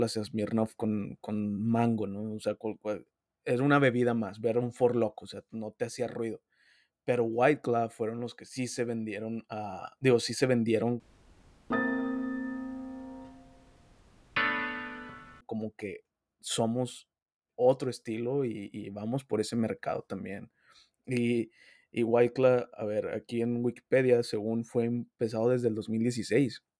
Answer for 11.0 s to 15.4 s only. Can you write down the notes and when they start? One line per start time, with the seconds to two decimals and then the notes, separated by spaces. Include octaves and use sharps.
11.70 A#3 C4 D#6 A6
14.36 A3 B3 D4 B4 C#5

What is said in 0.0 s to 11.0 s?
las Smirnoff con, con mango, ¿no? O sea, es una bebida más, ver un For Loco, o sea, no te hacía ruido pero White Claw fueron los que sí se vendieron a, digo, sí se vendieron